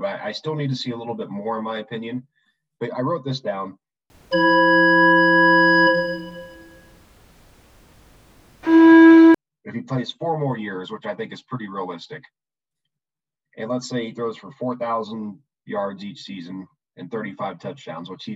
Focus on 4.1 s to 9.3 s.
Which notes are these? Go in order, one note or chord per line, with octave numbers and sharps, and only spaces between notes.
F3 E4 B5 G#6
E4